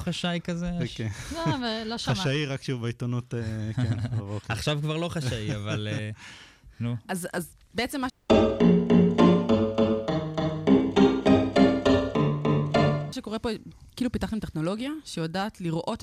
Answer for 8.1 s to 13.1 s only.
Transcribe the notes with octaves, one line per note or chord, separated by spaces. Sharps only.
A2 D#4 G4
A#1
A#1
A#1 D4 F4
A2
A2
D#3
D#3
C2
C2 G4 A#4
C2 D#5 G5
C2 D5 F5
C3 A#4 D5
D2
D2
D2 D5 F5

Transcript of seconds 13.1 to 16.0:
שקורה פה, כאילו פיתחתם טכנולוגיה שיודעת לראות